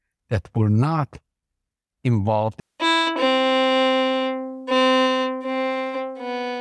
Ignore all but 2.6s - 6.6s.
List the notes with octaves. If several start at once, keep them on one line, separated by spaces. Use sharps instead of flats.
E4
C4
C4
C4
B3